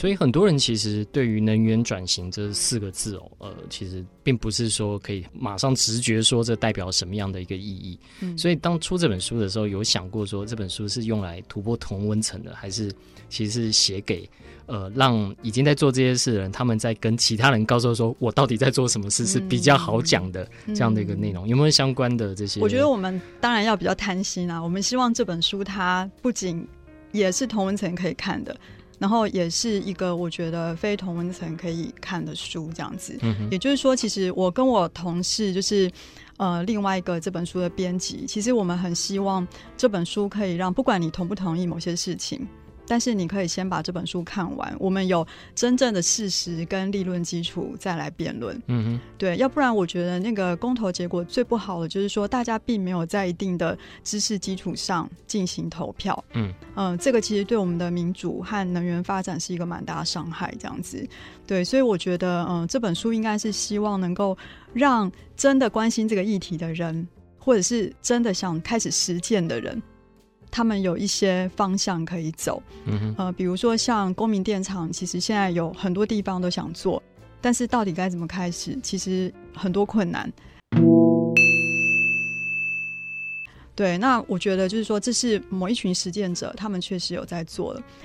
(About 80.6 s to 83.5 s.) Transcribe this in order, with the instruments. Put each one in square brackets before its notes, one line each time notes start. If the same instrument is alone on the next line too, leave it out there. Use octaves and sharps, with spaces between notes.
[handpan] A#2 E3
[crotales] E7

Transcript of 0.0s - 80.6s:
所以很多人其实对于能源转型这四个字哦，呃，其实并不是说可以马上直觉说这代表什么样的一个意义。嗯，所以当出这本书的时候，有想过说这本书是用来突破同温层的，还是其实是写给呃让已经在做这些事的人，他们在跟其他人告诉说我到底在做什么事是比较好讲的这样的一个内容，有没有相关的这些？我觉得我们当然要比较贪心啊，我们希望这本书它不仅也是同温层可以看的。然后也是一个我觉得非同温层可以看的书，这样子。嗯。也就是说，其实我跟我同事就是呃另外一个这本书的编辑，其实我们很希望这本书可以让不管你同不同意某些事情。但是你可以先把这本书看完，我们有真正的事实跟理论基础再来辩论。嗯哼，对，要不然我觉得那个公投结果最不好的就是说，大家并没有在一定的知识基础上进行投票。嗯嗯、呃，这个其实对我们的民主和能源发展是一个蛮大的伤害。这样子，对，所以我觉得，嗯、呃，这本书应该是希望能够让真的关心这个议题的人，或者是真的想开始实践的人。他们有一些方向可以走，嗯哼，呃，比如说像公民电厂，其实现在有很多地方都想做，但是到底该怎么开始，其实很多困难。